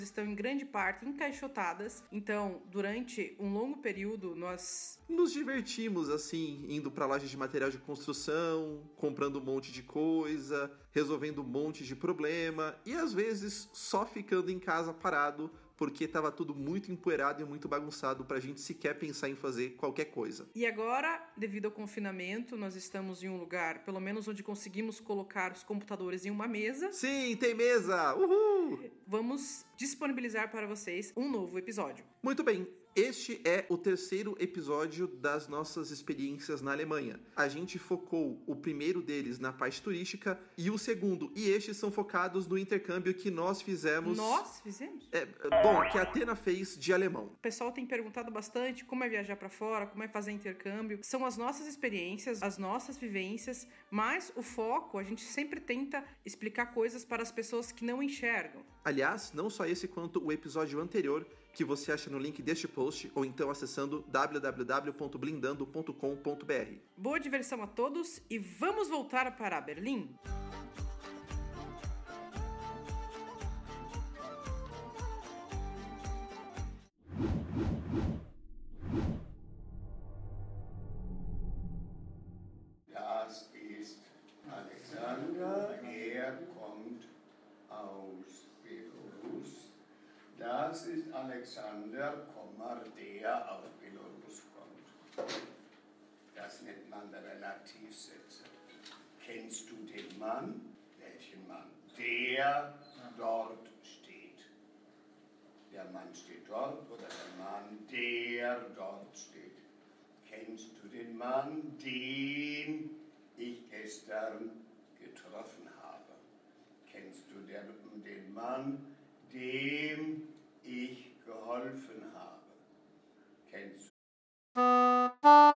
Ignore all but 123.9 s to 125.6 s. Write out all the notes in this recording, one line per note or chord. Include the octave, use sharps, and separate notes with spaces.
B3
D4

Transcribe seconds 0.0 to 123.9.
estão em grande parte encaixotadas, então durante um longo período nós Nos divertimos assim, indo pra loja de material de construção, comprando um monte de coisa, resolvendo um monte de problema e às vezes só ficando em casa parado porque tava tudo muito empoeirado e muito bagunçado pra gente sequer pensar em fazer qualquer coisa. E agora, devido ao confinamento, nós estamos em um lugar, pelo menos onde conseguimos colocar os computadores em uma mesa. Sim, tem mesa! Uhul! Vamos disponibilizar para vocês um novo episódio. Muito bem, este é o terceiro episódio das nossas experiências na Alemanha. A gente focou o primeiro deles na parte turística e o segundo, e estes são focados no intercâmbio que nós fizemos. Nós fizemos? É, bom, que a Atena fez de alemão. O pessoal tem perguntado bastante como é viajar para fora, como é fazer intercâmbio. São as nossas experiências, as nossas vivências, mas o foco a gente sempre tenta explicar coisas para as pessoas que não enxergam. Aliás, não só esse quanto o episódio anterior, que você acha no link deste post ou então acessando www.blindando.com.br. Boa diversão a todos e vamos voltar para Berlim? Das ist Alexander, er kommt aus Belarus. Das ist Alexander, der aus Belarus kommt. Das nennt man Relativsätze. Kennst du den Mann? Welchen Mann? Der dort steht. Der Mann steht dort oder der Mann, der dort steht. Kennst du den Mann, den ich gestern getroffen habe? Kennst du den Mann, dem ich geholfen habe? Kennst